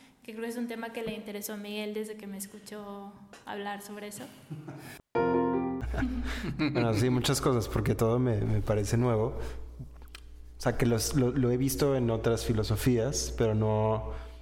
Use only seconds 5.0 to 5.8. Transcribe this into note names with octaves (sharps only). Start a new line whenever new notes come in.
F2 C3 F4 A#4
F4 A#4
G4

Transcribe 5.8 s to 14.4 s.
Bueno, sí, muchas cosas, porque todo me, me parece nuevo. O sea, que los- lo, lo he visto en otras filosofías, pero no,